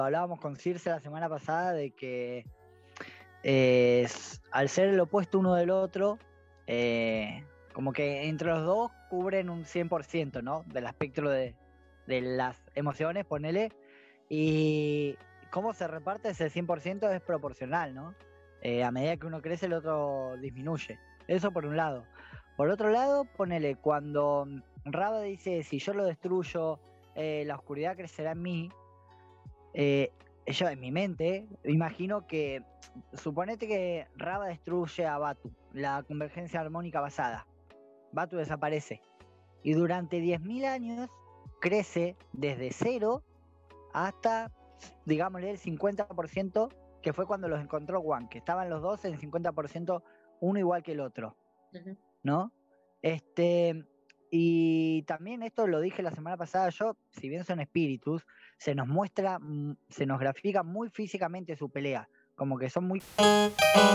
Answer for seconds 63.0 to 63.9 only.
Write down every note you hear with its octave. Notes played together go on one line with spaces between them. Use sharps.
G#3 G#4
D#5 G5
G3 G#3 B4